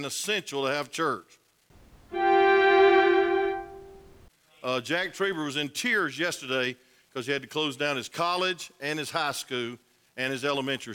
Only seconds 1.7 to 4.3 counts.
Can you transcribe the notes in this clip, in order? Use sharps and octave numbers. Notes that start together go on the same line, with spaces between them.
F4 G4 G5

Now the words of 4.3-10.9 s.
Uh, Jack Trieber was in tears yesterday because he had to close down his college and his high school and his elementary